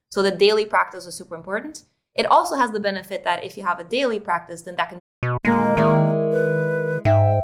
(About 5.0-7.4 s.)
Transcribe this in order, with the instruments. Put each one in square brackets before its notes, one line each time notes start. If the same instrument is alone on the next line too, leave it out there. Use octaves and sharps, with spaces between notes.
[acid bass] B2
[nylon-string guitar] D#2 A#2 D3 [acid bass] G#3 [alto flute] A#3
[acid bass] D#3 [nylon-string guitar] G#3 E4 D5
[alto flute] B4
[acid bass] G#2 [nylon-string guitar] E5 [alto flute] G5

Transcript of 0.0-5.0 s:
So the daily practice is super important. It also has the benefit that if you have a daily practice, then that can